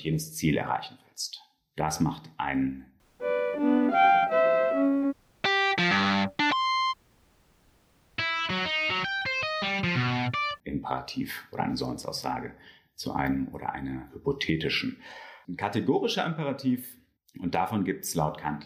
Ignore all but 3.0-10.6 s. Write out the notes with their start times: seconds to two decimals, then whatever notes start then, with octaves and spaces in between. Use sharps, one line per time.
3.22 B4 D5
3.58 B3 D4
3.92 F5 G5
4.30 C5 E5
4.75 C#4
5.45 G4
5.78 F3
5.90 G2
6.40 D4
6.52 C6
8.19 E4
8.50 F#3
8.65 D#4
8.90 F#3
9.05 G5
9.26 C5
9.43 D#5
9.62 G3
9.84 F3
9.95 B2
10.34 D5